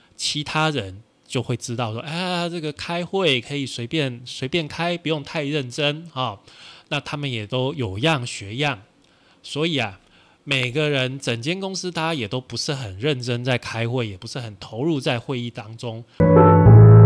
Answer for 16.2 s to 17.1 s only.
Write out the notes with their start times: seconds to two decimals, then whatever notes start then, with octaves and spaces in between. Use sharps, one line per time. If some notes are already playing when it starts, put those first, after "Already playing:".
Already playing: G2 E3 A3 D4 B4 C#5
16.36 A4
16.65 A2 E3 A3 G#4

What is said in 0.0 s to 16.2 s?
其他人。就会知道说，啊，这个开会可以随便随便开，不用太认真啊。那他们也都有样学样，所以啊，每个人整间公司大家也都不是很认真在开会，也不是很投入在会议当中，